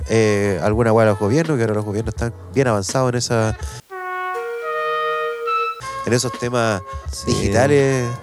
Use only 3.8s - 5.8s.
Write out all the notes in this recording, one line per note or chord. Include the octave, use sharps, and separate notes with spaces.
F#4
A#4
D#5
E6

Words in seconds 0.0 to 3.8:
Eh, alguna hueá de los gobiernos, que ahora los gobiernos están bien avanzados en esa